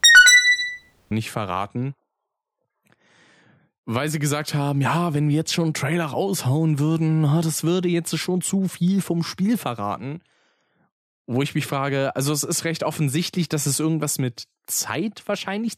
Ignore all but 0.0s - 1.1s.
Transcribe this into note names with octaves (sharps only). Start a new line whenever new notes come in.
A#6
F#6
B6